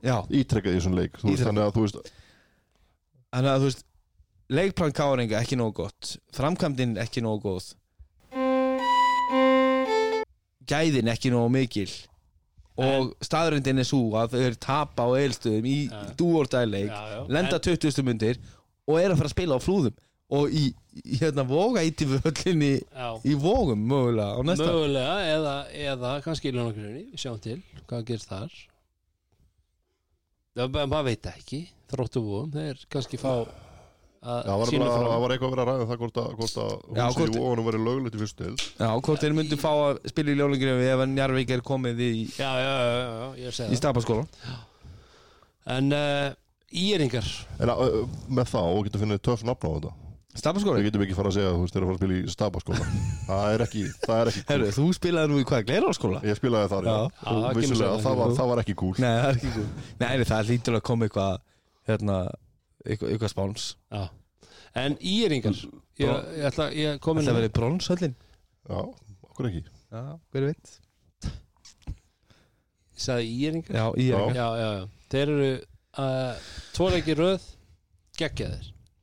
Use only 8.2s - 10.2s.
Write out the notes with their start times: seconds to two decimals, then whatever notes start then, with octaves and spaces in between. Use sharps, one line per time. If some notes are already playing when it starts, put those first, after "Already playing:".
8.33 C4
8.80 B5
9.30 C4
9.87 A4